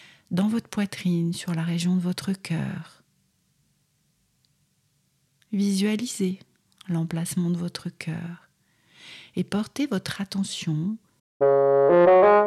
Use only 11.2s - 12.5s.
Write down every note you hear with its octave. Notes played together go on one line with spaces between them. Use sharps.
C#3
F3
F#3
G#3